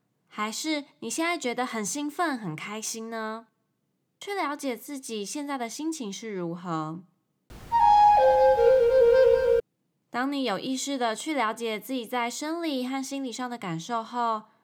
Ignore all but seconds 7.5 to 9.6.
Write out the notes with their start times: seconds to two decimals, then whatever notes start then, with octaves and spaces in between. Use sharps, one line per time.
7.71 A#5
7.79 G#5
8.17 C5
8.56 A#4
8.66 C5
8.78 A#4
8.89 C5
9.00 A#4
9.12 C5
9.23 A#4
9.33 C5
9.44 A#4